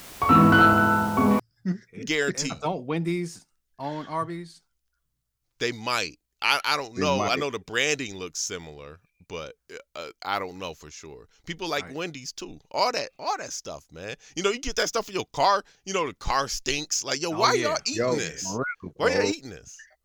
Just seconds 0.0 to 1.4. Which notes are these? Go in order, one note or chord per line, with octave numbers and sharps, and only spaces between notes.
C#6
G#2 E3 B3 E6
F#6
E6
G#3 B3 C#6